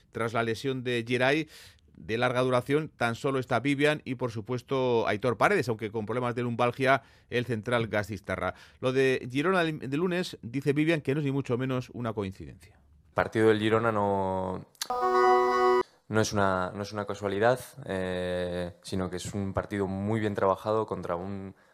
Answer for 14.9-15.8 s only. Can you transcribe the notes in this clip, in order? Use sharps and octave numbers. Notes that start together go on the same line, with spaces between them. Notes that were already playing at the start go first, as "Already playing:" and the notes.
Already playing: B3
F#4
B5
B3
F#4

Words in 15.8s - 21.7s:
no, es, una, no es una casualidad, eh, sino que es un partido muy bien trabajado contra un